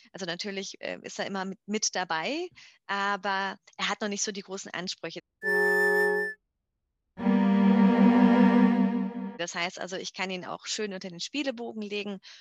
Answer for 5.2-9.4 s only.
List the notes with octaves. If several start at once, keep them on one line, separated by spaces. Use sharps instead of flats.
F#3 G#4 A6
G3 A#3 B3